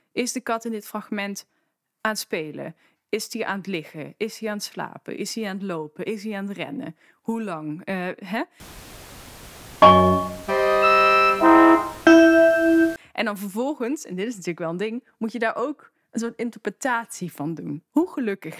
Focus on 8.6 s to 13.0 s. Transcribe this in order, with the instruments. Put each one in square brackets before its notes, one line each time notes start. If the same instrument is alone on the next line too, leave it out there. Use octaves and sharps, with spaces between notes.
[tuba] F#2 [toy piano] D#5 G#5 C#6
[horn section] G3 C5 D#5
[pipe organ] E6
[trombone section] G#2 C4 D#4 [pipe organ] E4
[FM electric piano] E4 E5 G6